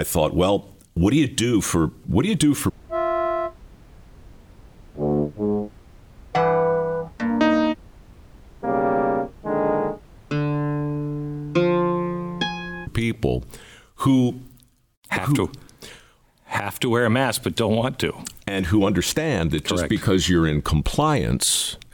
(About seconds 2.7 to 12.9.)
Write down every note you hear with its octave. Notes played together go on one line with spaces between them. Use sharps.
F4 E5
D2
G#2
G2 E3 B4 F#5
G2 A#3
D#4
B1 C#3 G3 A#3
A#1 D3 D#3 G#3
D3
F3
G#5